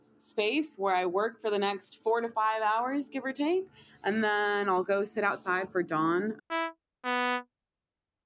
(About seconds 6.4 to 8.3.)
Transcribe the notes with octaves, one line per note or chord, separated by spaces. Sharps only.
E4
B3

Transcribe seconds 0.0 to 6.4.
space where I work for the next four to five hours, give or take. And then I'll go sit outside for dawn.